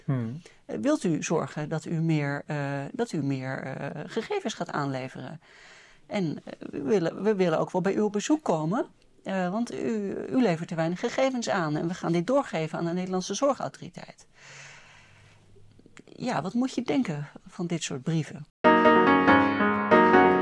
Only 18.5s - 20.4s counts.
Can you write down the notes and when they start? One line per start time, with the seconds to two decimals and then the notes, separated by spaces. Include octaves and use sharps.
18.64 F#3 A#3 D#4
18.85 A#3 D#4
18.96 F#3
19.07 C#4
19.27 G#2 C#4
19.60 G#3
19.91 F#3 A#3 D#4
20.13 C#4 F#4
20.24 F#3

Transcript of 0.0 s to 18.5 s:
Hmm. wilt u zorgen dat u meer, dat u meer gegevens gaat aanleveren? En we, willen, we willen ook wel bij u op bezoek komen. want u, u levert te weinig gegevens aan. En we gaan dit doorgeven aan de Nederlandse Zorgautoriteit. Ja, wat moet je denken van dit soort brieven?